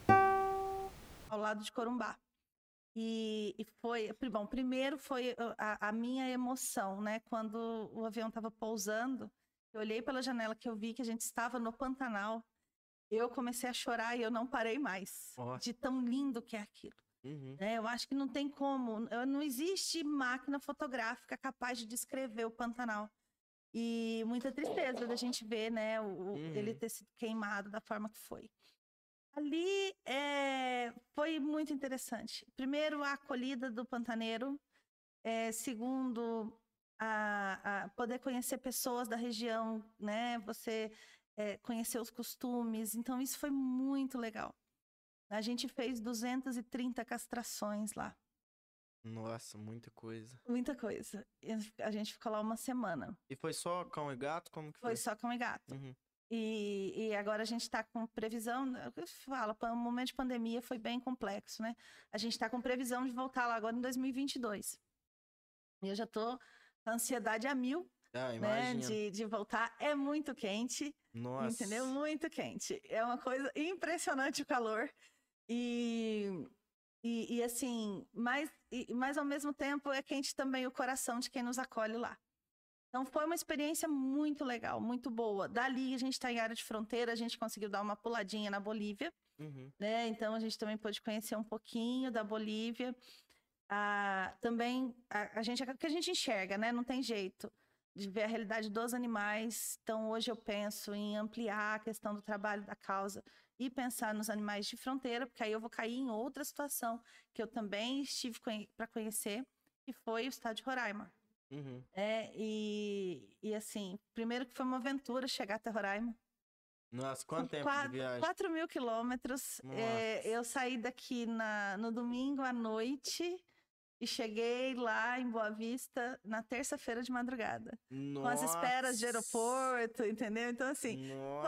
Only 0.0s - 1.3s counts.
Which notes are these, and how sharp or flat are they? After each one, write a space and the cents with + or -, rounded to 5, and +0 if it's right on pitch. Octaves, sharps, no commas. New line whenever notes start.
G4 -25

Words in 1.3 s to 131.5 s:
ao lado de Corumbá. E, e, foi, bom, primeiro foi a, a, minha emoção, né? Quando o avião estava pousando, eu olhei pela janela que eu vi que a gente estava no Pantanal. Eu comecei a chorar e eu não parei mais, oh. de tão lindo que é aquilo. Uhum. É, eu acho que não tem como, não existe máquina fotográfica capaz de descrever o Pantanal. E muita tristeza da gente ver, né, o, uhum. ele ter sido queimado da forma que foi. Ali é, foi muito interessante. Primeiro, a acolhida do pantaneiro. É, segundo, a, a, poder conhecer pessoas da região, né? Você é, conhecer os costumes. Então, isso foi muito legal. A gente fez 230 castrações lá. Nossa, muita coisa. Muita coisa. A gente ficou lá uma semana. E foi só cão e gato? Como que foi? Foi só cão e gato. Uhum. E, e, agora a gente está com previsão, fala, o momento de pandemia foi bem complexo, né? A gente está com previsão de voltar lá agora em 2022. E eu já tô com ansiedade a mil, ah, né? De, de voltar. É muito quente, Nossa. entendeu? Muito quente. É uma coisa impressionante o calor. E, e, e assim, mas, e, mas ao mesmo tempo é quente também o coração de quem nos acolhe lá. Então foi uma experiência muito legal, muito boa. Dali a gente está em área de fronteira, a gente conseguiu dar uma puladinha na Bolívia, uhum. né? Então a gente também pôde conhecer um pouquinho da Bolívia. Ah, também a, a gente que a gente enxerga, né? Não tem jeito de ver a realidade dos animais. Então hoje eu penso em ampliar a questão do trabalho da causa e pensar nos animais de fronteira, porque aí eu vou cair em outra situação que eu também estive para conhecer, que foi o estado de Roraima. Uhum. É, e, e assim, primeiro que foi uma aventura chegar até Roraima. Nossa, quanto tempo quatro, de viagem? 4 mil quilômetros. É, eu saí daqui na, no domingo à noite e cheguei lá em Boa Vista na terça-feira de madrugada. Nossa. Com as esperas de aeroporto, entendeu? Então, assim, Nossa.